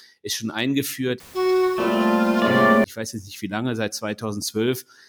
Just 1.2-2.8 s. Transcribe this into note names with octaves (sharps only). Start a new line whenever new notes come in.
F#4
A#2 G3 A3 C4 F4
G#2 C3 A3 G#4 C#5 D5 E5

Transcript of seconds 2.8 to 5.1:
Ich weiß jetzt nicht wie lange, seit 2012